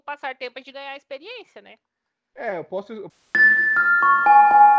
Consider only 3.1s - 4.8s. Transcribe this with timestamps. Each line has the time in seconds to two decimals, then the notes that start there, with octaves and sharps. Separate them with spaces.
3.35 A6
3.76 F6
4.02 C#6
4.26 G#5
4.51 G#5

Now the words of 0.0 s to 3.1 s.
o passar tempo de ganhar experiência, né? É, eu posso, eu